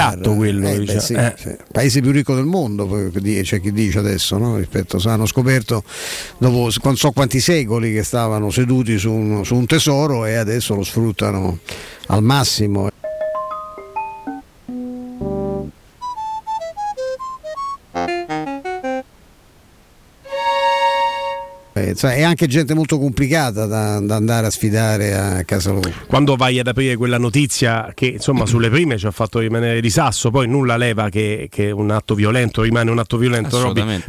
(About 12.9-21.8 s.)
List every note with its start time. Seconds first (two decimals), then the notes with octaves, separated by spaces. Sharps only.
13.04 D#5
13.21 D#5
13.35 C6
13.51 D#6
13.78 G4
13.96 A5
14.27 C#4
14.69 B3
15.21 D2 G3
16.01 B5
16.16 A5
16.46 A5
16.60 E5
16.76 G#5
16.97 C5
17.19 C6
17.43 D#5
17.56 C#6
17.95 F2
18.07 F4
18.29 D#3
18.46 C#4
18.65 F#4
18.83 C4
20.29 C#5 A#5